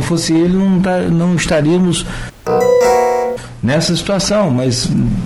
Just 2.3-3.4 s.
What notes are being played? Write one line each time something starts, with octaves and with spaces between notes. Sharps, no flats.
B1 A#4
B4 C5 B5
A#3 E4 F#4